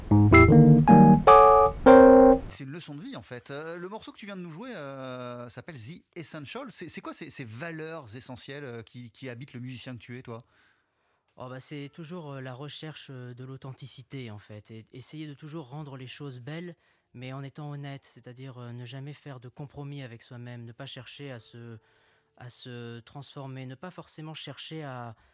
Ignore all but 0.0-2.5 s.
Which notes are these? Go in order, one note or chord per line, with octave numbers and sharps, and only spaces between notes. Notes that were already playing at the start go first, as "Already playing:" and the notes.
G#2
E2 A2 E4 G4 E6 C7
D3 D#3 A#3
D#3 F#3 G3 A#3 G#5
A4 C#5 F#5 G#5 D6 D#6
C4 A#4 C5 C#5 G5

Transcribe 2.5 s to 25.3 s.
c'est une leçon de vie en fait. Euh, le morceau que tu viens de nous jouer euh, s'appelle The Essential. C'est quoi ces, ces valeurs essentielles euh, qui, qui habitent le musicien que tu es, toi? Oh bah c'est toujours la recherche de l'authenticité en fait, et essayer de toujours rendre les choses belles, mais en étant honnête, c'est-à-dire euh, ne jamais faire de compromis avec soi-même, ne pas chercher à se, transformer, ne pas forcément chercher à,